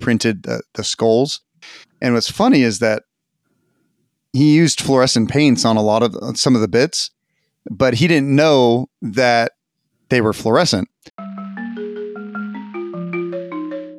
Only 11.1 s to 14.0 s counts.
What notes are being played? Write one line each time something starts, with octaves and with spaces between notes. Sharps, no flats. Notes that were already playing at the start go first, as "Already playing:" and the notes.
G3
G3
A#3
G#4
G#4
G#3
G#3
C4
F4
F3
F4
C#5
D#4
C#5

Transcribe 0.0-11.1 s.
printed the, the skulls. And what's funny is that he used fluorescent paints on a lot of on some of the bits, but he didn't know that they were fluorescent.